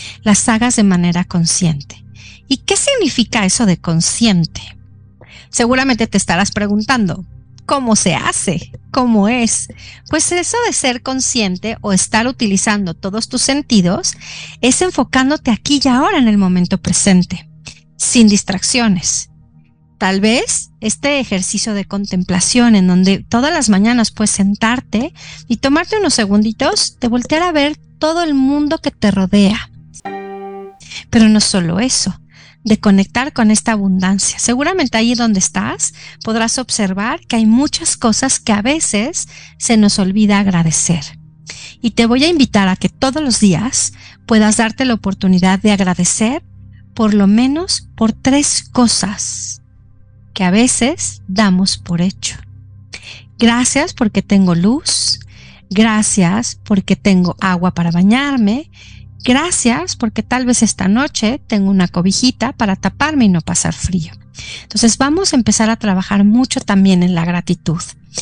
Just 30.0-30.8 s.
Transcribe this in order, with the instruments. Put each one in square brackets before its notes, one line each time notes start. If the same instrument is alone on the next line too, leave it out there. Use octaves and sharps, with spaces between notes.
[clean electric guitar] G3 [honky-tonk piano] G5 A#6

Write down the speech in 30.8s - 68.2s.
Pero no solo eso, de conectar con esta abundancia. Seguramente ahí donde estás podrás observar que hay muchas cosas que a veces se nos olvida agradecer. Y te voy a invitar a que todos los días puedas darte la oportunidad de agradecer por lo menos por tres cosas que a veces damos por hecho. Gracias porque tengo luz, gracias porque tengo agua para bañarme, Gracias porque tal vez esta noche tengo una cobijita para taparme y no pasar frío. Entonces vamos a empezar a trabajar mucho también en la gratitud.